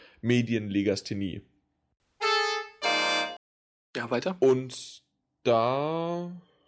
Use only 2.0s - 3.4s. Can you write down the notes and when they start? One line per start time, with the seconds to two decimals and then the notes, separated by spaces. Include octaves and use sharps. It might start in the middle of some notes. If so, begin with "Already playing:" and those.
2.21 G#4 A4
2.83 G#2 F3 A#3 D#4 C5 D5